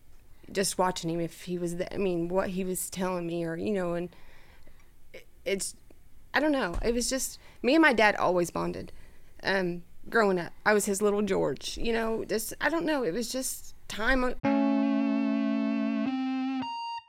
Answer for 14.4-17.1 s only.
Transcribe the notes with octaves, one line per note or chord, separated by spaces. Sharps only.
A3 C#4
C4
A#5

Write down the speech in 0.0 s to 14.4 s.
just watching him if he was the, I mean, what he was telling me or you know and it- it's I don't know. It was just me and my dad always bonded. Um growing up. I was his little George, you know, just I don't know, it was just time